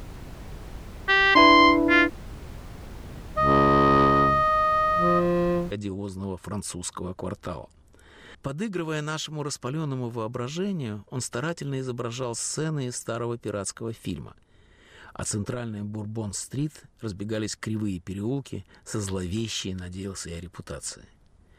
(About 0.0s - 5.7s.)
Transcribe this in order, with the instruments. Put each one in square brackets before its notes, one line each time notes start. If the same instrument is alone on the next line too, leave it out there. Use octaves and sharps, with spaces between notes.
[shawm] G4
[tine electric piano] D4 E4 B4 [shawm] C6
[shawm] F4
[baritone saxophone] C#2 [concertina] D#5
[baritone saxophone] F3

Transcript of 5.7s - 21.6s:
одиозного французского квартала. Подыгрывая нашему распаленному воображению, он старательно изображал сцены из старого пиратского фильма. А центральной Бурбон-стрит разбегались кривые переулки со зловещей, надеялся я, репутацией.